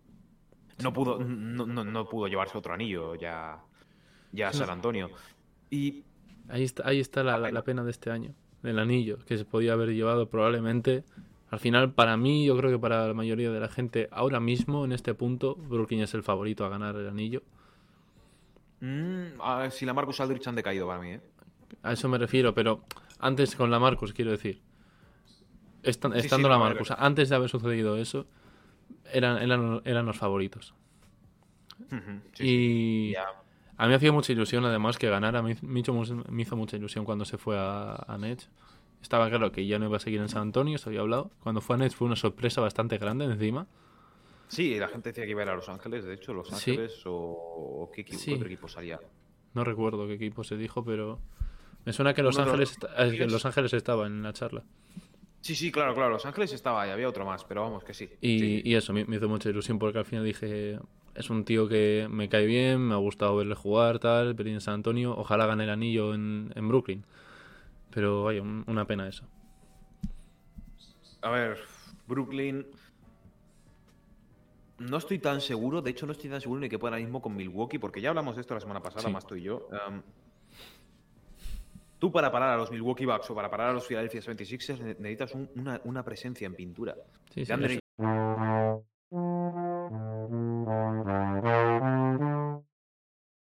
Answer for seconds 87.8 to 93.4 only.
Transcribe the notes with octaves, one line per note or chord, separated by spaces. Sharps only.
A2
A2
F3
F3
A2
A#2
A2
G2
A#2
C3
D3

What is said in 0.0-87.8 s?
no pudo no, no- no pudo llevarse otro anillo ya ya a San Antonio. Y Ahí está, ahí está la, la- la pena de este año. El anillo, que se podía haber llevado probablemente. Al final, para mí, yo creo que para la mayoría de la gente, ahora mismo, en este punto, Brooklyn es el favorito a ganar el anillo. mm, a ver, si la Marcus Aldridge han decaído para mí, ¿eh? A eso me refiero, pero antes con la Marcus, quiero decir. Estan- Sí, sí, estando la. Marcus, antes de haber sucedido eso, eran, eran, eran los favoritos. Sí. y Ya. A mí me hacía mucha ilusión, además, que ganara. Me, hizo, me hizo mucha ilusión cuando se fue a, a Nets. Estaba claro que ya no iba a seguir en San Antonio, se había hablado. Cuando fue a Nets fue una sorpresa bastante grande encima. Sí, la gente decía que iba a ir a Los Ángeles, de hecho, Los Sí. Ángeles o, o qué, equipo, Sí. qué otro equipo salía. No recuerdo qué equipo se dijo, pero me suena que Los Ángeles, esta- eh, que Los Ángeles estaba en la charla. Sí, sí, claro, claro. Los Ángeles estaba ahí, había otro más, pero vamos, que sí. Y, Sí. y eso, me, me hizo mucha ilusión porque al final dije, es un tío que me cae bien, me ha gustado verle jugar, tal, venir en San Antonio, ojalá gane el anillo en, en Brooklyn. Pero vaya, un- una pena eso. A ver, Brooklyn. No estoy tan seguro, de hecho no estoy tan seguro ni que pueda ahora mismo con Milwaukee, porque ya hablamos de esto la semana pasada, Sí. más tú y yo. Um, tú para parar a los Milwaukee Bucks o para parar a los Philadelphia 76ers ne- necesitas un- una, una presencia en pintura. Sí, Andre.